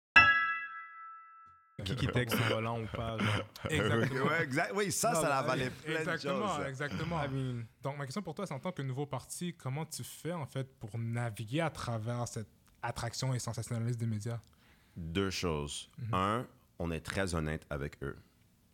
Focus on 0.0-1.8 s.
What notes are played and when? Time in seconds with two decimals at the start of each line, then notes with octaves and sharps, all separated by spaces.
0.16 E6 G#6 B6 E7 F7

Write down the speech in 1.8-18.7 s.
qui qui texte au volant ou pas. genre. Exactement. Ouais, exact. Oui, ça, Non, ça la valait plein de Exactement, choses. exactement. I mean, Donc, ma question pour toi, c'est en tant que nouveau parti, comment tu fais en fait pour naviguer à travers cette attraction et sensationnalisme des médias? Deux choses. Un, on est très honnête avec eux.